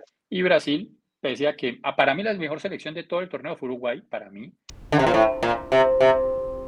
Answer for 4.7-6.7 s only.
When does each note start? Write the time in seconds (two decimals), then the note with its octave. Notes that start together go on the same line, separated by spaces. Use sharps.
4.92 D3
4.99 C3
5.07 A#2
5.14 A2
5.43 A#2
5.72 C3
6.01 C3